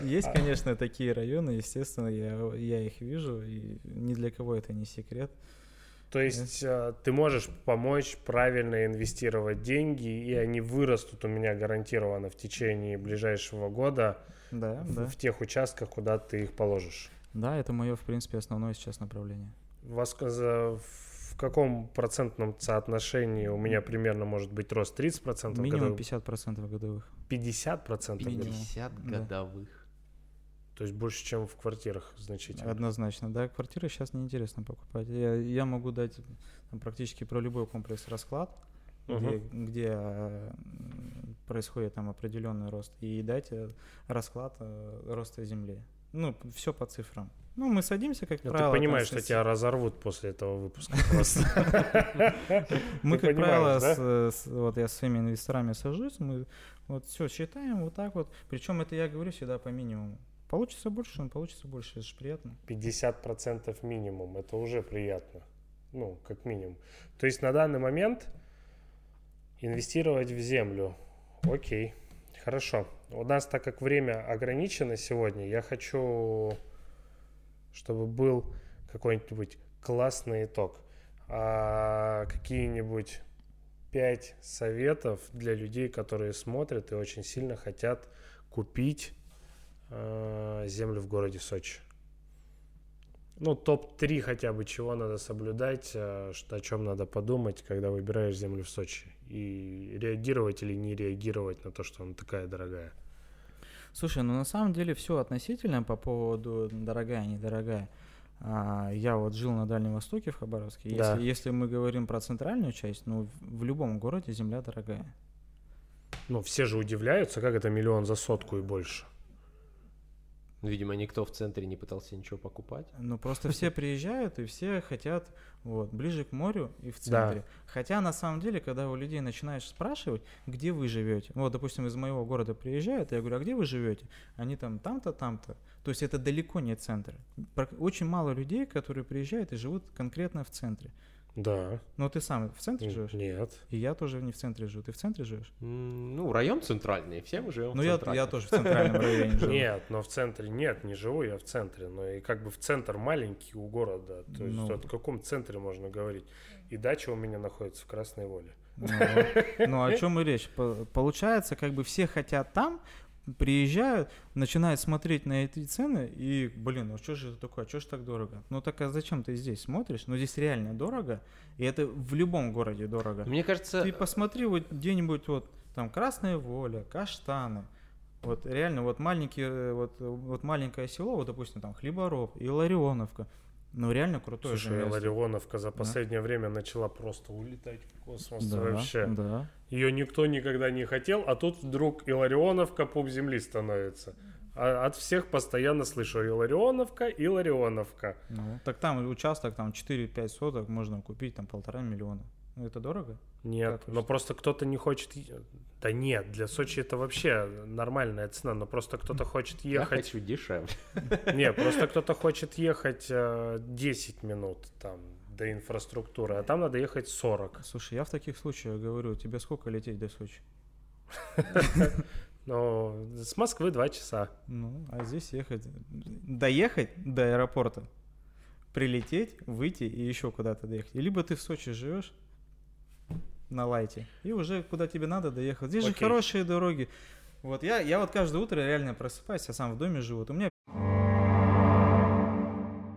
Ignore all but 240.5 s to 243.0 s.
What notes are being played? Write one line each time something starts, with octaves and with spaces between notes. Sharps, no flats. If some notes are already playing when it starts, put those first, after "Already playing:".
D2 G2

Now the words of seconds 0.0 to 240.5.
Есть, конечно, такие районы, естественно, я их вижу, и ни для кого это не секрет. То есть э, ты можешь помочь правильно инвестировать деньги, и они вырастут у меня гарантированно в течение ближайшего года да, в, да. в тех участках, куда ты их положишь. Да, это мое, в принципе, основное сейчас направление. Вас, в каком процентном соотношении у меня примерно может быть рост 30% Минимум годовых? 50% годовых. 50%? 50 годовых. То есть больше, чем в квартирах значительно. Однозначно, да. Квартиры сейчас неинтересно покупать. Я, я могу дать там, практически про любой комплекс расклад, угу. где, где э, происходит там определенный рост, и дать э, расклад э, роста земли. Ну, все по цифрам. Ну, мы садимся, как Но правило... Ты понимаешь, что тебя разорвут после этого выпуска просто. Мы, как правило, вот я с своими инвесторами сажусь, мы вот все считаем вот так вот. Причем это я говорю всегда по минимуму. Получится больше, он получится больше, это же приятно. 50% минимум, это уже приятно. Ну, как минимум. То есть на данный момент инвестировать в землю. Окей, хорошо. У нас, так как время ограничено сегодня, я хочу, чтобы был какой-нибудь классный итог. А какие-нибудь пять советов для людей, которые смотрят и очень сильно хотят купить землю в городе Сочи. Ну, топ-3 хотя бы, чего надо соблюдать, э, что, о чем надо подумать, когда выбираешь землю в Сочи. И реагировать или не реагировать на то, что она такая дорогая. Слушай, ну на самом деле все относительно по поводу дорогая, недорогая. А, я вот жил на Дальнем Востоке, в Хабаровске. Да. Если, если мы говорим про центральную часть, ну в любом городе земля дорогая. Ну, все же удивляются, как это миллион за сотку и больше. Ну, видимо, никто в центре не пытался ничего покупать. Ну, просто все приезжают, и все хотят вот, ближе к морю и в центре. Да. Хотя, на самом деле, когда у людей начинаешь спрашивать, где вы живете, вот, допустим, из моего города приезжают, я говорю, а где вы живете? Они там там-то, там-то. То есть это далеко не центр. Очень мало людей, которые приезжают и живут конкретно в центре. Да. Но ты сам в центре живешь? Нет. И я тоже не в центре живу. Ты в центре живешь? Ну, район центральный, все мы живем ну, я, я тоже в центральном районе живу. Нет, но в центре нет, не живу я в центре. Но и как бы в центр маленький у города. То есть ну, о каком центре можно говорить? И дача у меня находится в Красной Воле. Ну, ну о чем и речь? Получается, как бы все хотят там, приезжают, начинают смотреть на эти цены и, блин, ну что же это такое, что же так дорого? Ну так а зачем ты здесь смотришь? Ну здесь реально дорого, и это в любом городе дорого. Мне кажется... Ты посмотри вот где-нибудь вот там Красная Воля, Каштаны, вот реально вот маленькие, вот, вот маленькое село, вот допустим там Хлебороб и Ларионовка, ну, реально крутой Слушай, Ларионовка за последнее да. время начала просто улетать в космос да, вообще. Да. Ее никто никогда не хотел, а тут вдруг и Ларионовка пуп земли становится. А от всех постоянно слышу и Ларионовка, и Ларионовка. Ну, так там участок, там 4-5 соток можно купить, там полтора миллиона. Ну, это дорого? Нет, как но просто кто-то не хочет... Да нет, для Сочи это вообще нормальная цена, но просто кто-то хочет ехать... Я хочу дешевле. Нет, просто кто-то хочет ехать 10 э, минут там до инфраструктуры, а там надо ехать 40. Слушай, я в таких случаях говорю, тебе сколько лететь до Сочи? Ну, с Москвы 2 часа. Ну, а здесь ехать... Доехать до аэропорта, прилететь, выйти и еще куда-то доехать. И либо ты в Сочи живешь, на лайте. И уже куда тебе надо доехать. Здесь Окей. же хорошие дороги. Вот я, я вот каждое утро реально просыпаюсь, я сам в доме живу, у меня